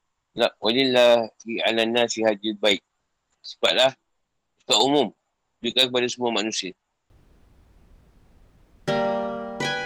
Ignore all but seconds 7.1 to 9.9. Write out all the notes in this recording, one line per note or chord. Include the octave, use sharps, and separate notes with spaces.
G3 A#3
B4 G5 G#5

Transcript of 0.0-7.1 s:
La walillahi ala nasi haji baik. Sifatlah sifat umum. Juga kepada semua manusia.